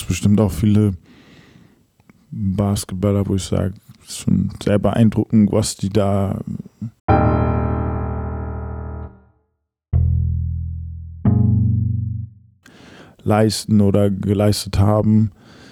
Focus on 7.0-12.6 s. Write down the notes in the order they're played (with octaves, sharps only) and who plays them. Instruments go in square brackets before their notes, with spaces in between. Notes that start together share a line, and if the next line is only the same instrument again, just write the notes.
[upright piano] D#1 G#1 G5
[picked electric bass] E1
F#2 A#2 G#3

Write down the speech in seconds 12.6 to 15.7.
leisten oder geleistet haben.